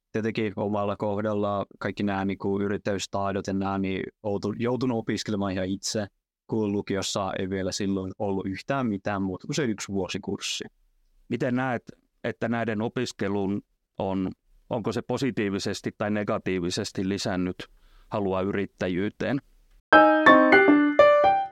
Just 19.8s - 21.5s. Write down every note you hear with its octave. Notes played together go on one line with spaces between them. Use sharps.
D#4 G#5 E6 G6
C4 D#4 C#6 A6
G4 F#6 C7
D4
D5
G5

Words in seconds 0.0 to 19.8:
Tietenkin omalla kohdalla kaikki nämä niin kuin, yrittäjyystaidot ja nämä, niin joutunut opiskelemaan ihan itse, kun lukiossa ei vielä silloin ollut yhtään mitään muuta kuin se yksi vuosikurssi. Miten näet, että näiden opiskelun on, onko se positiivisesti tai negatiivisesti lisännyt halua yrittäjyyteen?